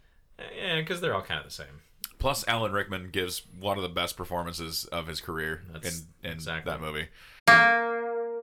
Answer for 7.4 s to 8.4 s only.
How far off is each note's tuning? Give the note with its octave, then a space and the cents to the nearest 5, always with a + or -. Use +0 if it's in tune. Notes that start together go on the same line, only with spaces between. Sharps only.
A#3 -5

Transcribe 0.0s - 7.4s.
Yeah, because they're all kind of the same. Plus, Alan Rickman gives one of the best performances of his career That's in in exactly. that movie.